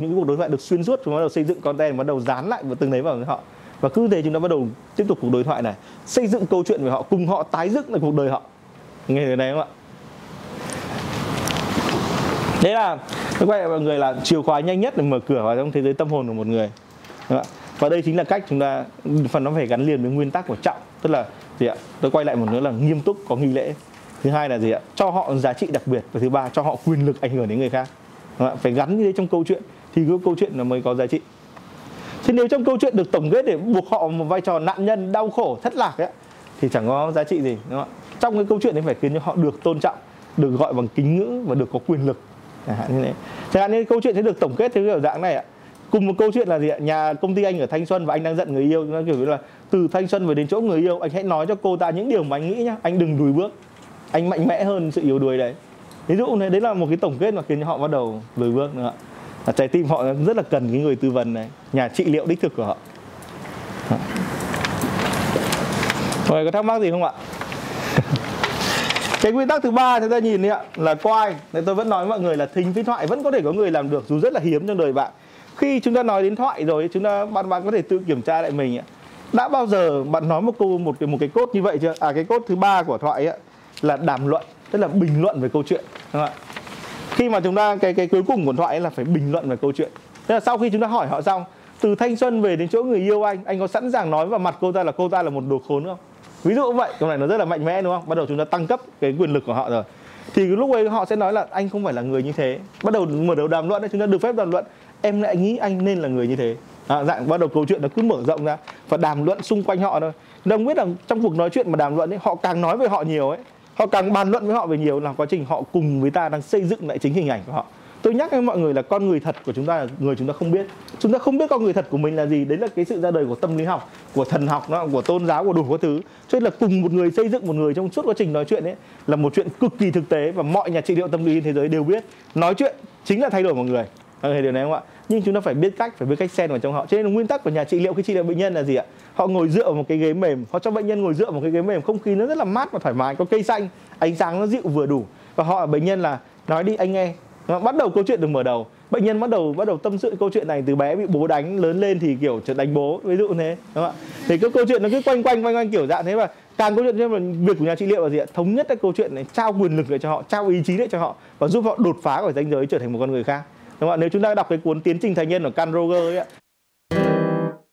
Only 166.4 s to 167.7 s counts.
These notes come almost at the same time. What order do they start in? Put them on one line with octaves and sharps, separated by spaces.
E3 G3 C4 D#3